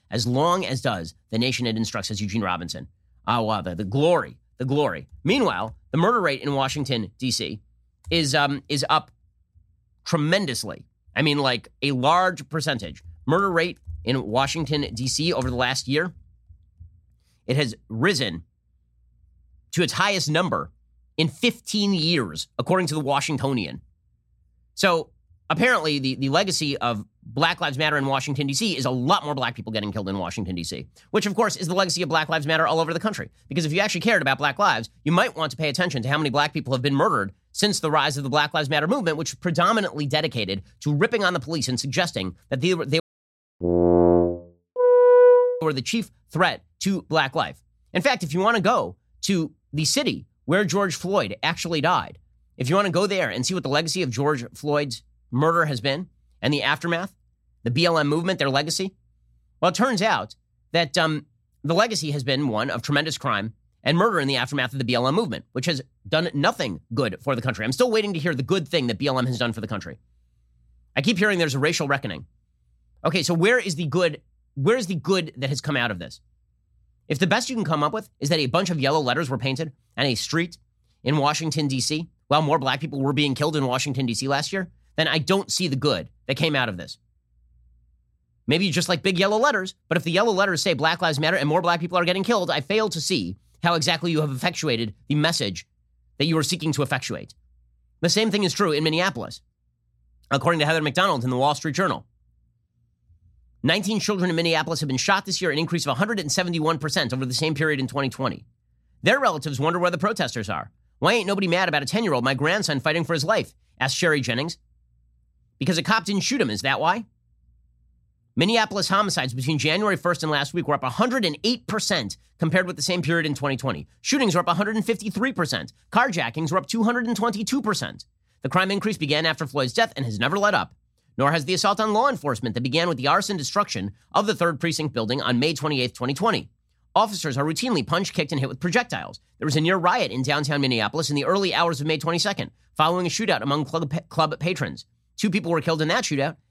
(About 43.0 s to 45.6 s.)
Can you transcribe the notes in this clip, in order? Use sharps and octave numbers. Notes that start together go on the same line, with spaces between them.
F2
B4